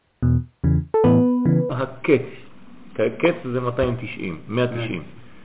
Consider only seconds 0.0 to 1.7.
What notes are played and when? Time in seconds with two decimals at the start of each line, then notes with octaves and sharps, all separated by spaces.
0.23 E2 B2
0.64 E2 C#3 E3
0.94 A4
1.04 A2 E3 B3 B4
1.46 C#3 E3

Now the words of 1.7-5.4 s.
הקץ. הקץ זה 290, 190.